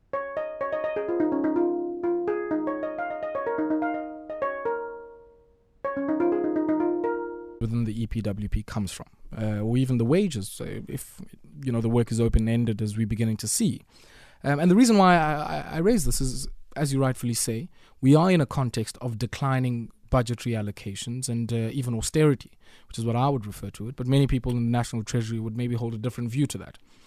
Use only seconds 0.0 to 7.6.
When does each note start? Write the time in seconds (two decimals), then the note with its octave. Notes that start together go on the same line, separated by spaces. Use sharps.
0.13 C#5
0.37 D#5
0.61 C#5
0.73 D#5
0.84 D#5
0.96 G#4
1.09 F4
1.20 D#4
1.32 C#4
1.44 D#4
1.56 F4
2.04 F4
2.28 G#4
2.51 D#4
2.67 C#5
2.83 D#5
2.99 F5
3.10 D#5
3.23 D#5
3.35 C#5
3.47 A#4
3.58 D#4
3.70 D#4
3.82 F5
3.94 D#5
4.30 D#5
4.42 C#5
4.65 A#4
5.85 C#5
5.97 C#4
6.09 D#4
6.20 F4
6.32 G#4
6.44 D#4
6.56 D#4
6.69 D#4
6.80 F4
7.04 A#4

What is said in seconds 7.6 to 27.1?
within the EPWP comes from, uh, or even the wages, uh, if you know the work is open ended, as we're beginning to see. Um, and the reason why I, I, I raise this is, as you rightfully say, we are in a context of declining budgetary allocations and uh, even austerity, which is what I would refer to it. But many people in the National Treasury would maybe hold a different view to that.